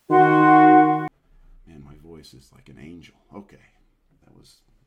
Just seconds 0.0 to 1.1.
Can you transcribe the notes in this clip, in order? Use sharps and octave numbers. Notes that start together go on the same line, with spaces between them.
D#3 F#4 C6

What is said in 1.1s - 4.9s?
Man, my voice is like an angel. Okay, that was